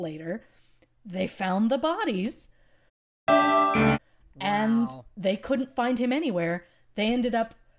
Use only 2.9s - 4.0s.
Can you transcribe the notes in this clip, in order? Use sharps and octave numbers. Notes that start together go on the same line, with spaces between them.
D4 G4 E5
C#2 A3 D7